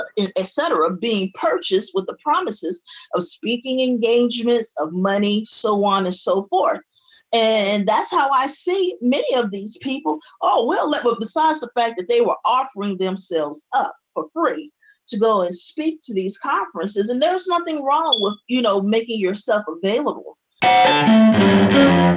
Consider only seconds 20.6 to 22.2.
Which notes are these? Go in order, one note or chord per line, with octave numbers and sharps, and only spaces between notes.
C5 F#5
D3 A5
A3
G#2 G3
G2 C#4
F2